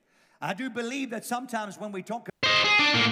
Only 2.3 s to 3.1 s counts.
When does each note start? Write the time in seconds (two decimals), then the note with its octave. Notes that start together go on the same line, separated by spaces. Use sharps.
2.43 C5 D#5
2.65 G#4
2.79 D4 D5
2.94 A2 A#3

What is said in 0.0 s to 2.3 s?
I do believe that sometimes when we talk